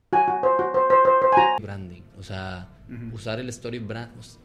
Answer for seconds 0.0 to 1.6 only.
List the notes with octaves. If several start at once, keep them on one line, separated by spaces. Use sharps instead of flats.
F#4 G#5
F#4
C5
F#4
C5
C5
C5
C5
G#5
F#4 A#5